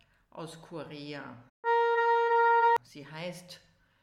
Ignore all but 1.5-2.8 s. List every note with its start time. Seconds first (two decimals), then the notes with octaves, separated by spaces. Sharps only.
1.65 A#4
1.97 A#4
2.29 A#4
2.61 A#4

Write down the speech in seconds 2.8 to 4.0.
Sie heißt